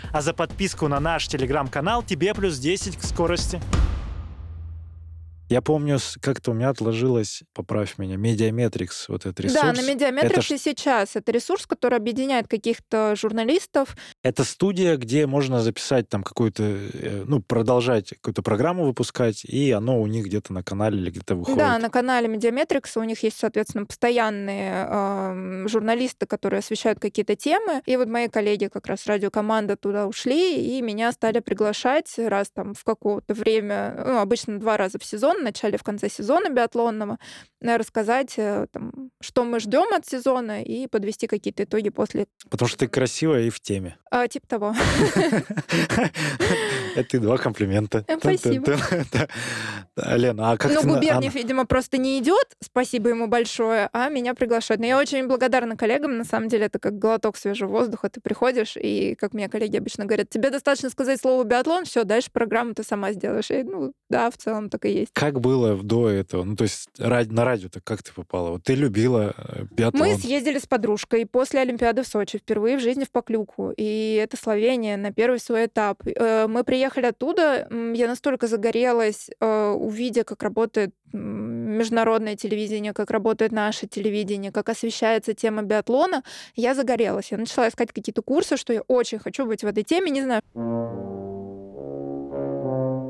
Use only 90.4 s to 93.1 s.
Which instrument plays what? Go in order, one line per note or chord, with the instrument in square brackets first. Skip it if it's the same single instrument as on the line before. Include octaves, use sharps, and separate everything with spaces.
[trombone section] A#2
G2
C#2
C#2
C3